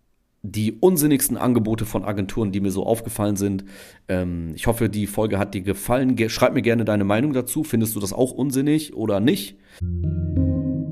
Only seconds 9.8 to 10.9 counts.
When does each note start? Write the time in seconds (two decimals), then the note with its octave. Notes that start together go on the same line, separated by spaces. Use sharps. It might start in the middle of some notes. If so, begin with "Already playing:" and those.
Already playing: F2
10.04 D#3
10.36 D#3 C4